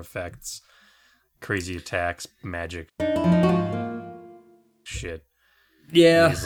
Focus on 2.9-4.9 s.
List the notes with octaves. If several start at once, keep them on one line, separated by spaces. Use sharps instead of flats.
D4 D#4
E4
F3
D#4
F#4
G#2 F4
A#3